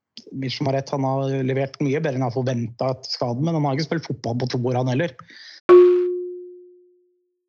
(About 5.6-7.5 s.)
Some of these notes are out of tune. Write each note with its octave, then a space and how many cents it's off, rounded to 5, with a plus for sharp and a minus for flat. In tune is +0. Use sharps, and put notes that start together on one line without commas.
F4 +45